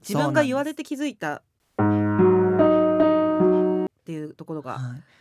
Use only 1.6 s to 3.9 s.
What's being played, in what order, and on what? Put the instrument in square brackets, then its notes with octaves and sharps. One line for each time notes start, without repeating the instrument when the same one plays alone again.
[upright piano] G#2
F#3
D#4
D#4
F#3